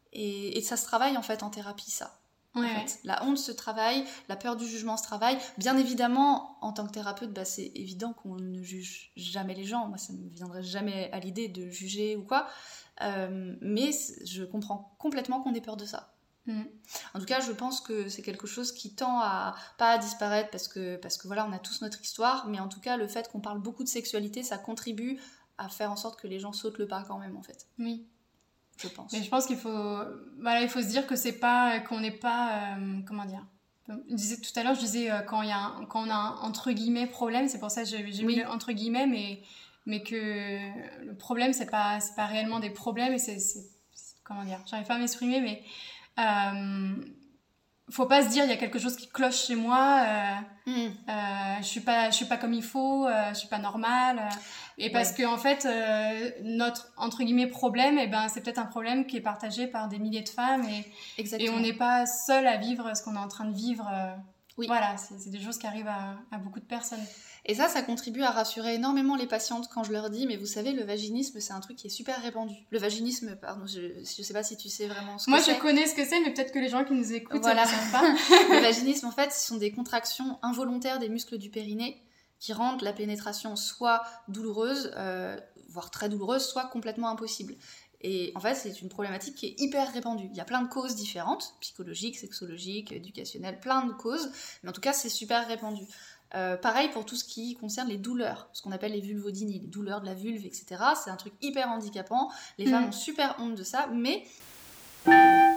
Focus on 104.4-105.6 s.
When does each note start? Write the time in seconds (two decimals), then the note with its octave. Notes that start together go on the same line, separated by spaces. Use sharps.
105.07 E4 G5 A6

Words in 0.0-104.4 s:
Et, et ça se travaille en fait en thérapie, ça. En Ouais. fait. La honte se travaille, la peur du jugement se travaille. Bien évidemment, en tant que thérapeute, bah, c'est évident qu'on ne juge jamais les gens. Moi, ça ne me viendrait jamais à l'idée de juger ou quoi. Euh, mais je comprends complètement qu'on ait peur de ça. Mhm. En tout cas, je pense que c'est quelque chose qui tend à pas à disparaître parce que parce que voilà, on a tous notre histoire, mais en tout cas, le fait qu'on parle beaucoup de sexualité, ça contribue à faire en sorte que les gens sautent le pas quand même, en fait. Oui. Je pense. Mais je pense qu'il faut, voilà, il faut se dire que c'est pas, qu'on n'est pas, euh, comment dire. Je disais tout à l'heure, je disais euh, quand il y a, un- quand on a un entre guillemets problème, c'est pour ça que j'ai Oui. mis le entre guillemets, mais mais que le problème c'est pas, c'est pas réellement des problèmes et c'est- comment dire, j'arrive pas à m'exprimer, mais euh, faut pas se dire il y a quelque chose qui cloche chez moi. euh, Hmm. euh, je suis pas je suis pas comme il faut euh, je suis pas normale et parce que en fait euh, notre entre guillemets problème et ben c'est peut-être un problème qui est partagé par des milliers de femmes et, et on n'est pas seul à vivre ce qu'on est en train de vivre Oui. voilà c'est c'est des choses qui arrivent à, à beaucoup de personnes Et ça, ça contribue à rassurer énormément les patientes quand je leur dis, mais vous savez, le vaginisme, c'est un truc qui est super répandu. Le vaginisme, pardon, je, je sais pas si tu sais vraiment ce que moi c'est. je connais ce que c'est mais peut-être que les gens qui nous écoutent Voilà. ne savent pas Le vaginisme, en fait, ce sont des contractions involontaires des muscles du périnée qui rendent la pénétration soit douloureuse, euh, voire très douloureuse, soit complètement impossible. Et en fait, c'est une problématique qui est hyper répandue. Il y a plein de causes différentes, psychologiques, sexologiques, éducationnelles, plein de causes, mais en tout cas, c'est super répandu. Euh, pareil pour tout ce qui concerne les douleurs, ce qu'on appelle les vulvodynies, les douleurs de la vulve, etc. C'est un truc hyper handicapant. Les femmes ont super honte de ça, mais